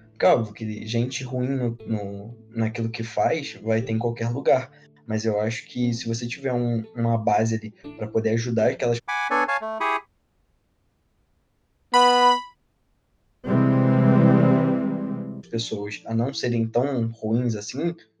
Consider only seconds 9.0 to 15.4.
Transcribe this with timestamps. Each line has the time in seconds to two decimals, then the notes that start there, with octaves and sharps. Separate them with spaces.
9.08 F#5 G#5 B5 D6
9.31 B3 D4 A4 C#5 D5 G#5
9.48 C#5 F5 G#5 A5 C#6
9.61 A3
9.80 E4 G4 G#4 B5 C#6 D#6
11.94 B3 B5
13.46 C3 E3 G3 G#3 C4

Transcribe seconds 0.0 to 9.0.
Porque, óbvio, que gente ruim no, no- naquilo que faz vai ter em qualquer lugar. Mas eu acho que se você tiver um- uma base ali para poder ajudar aquelas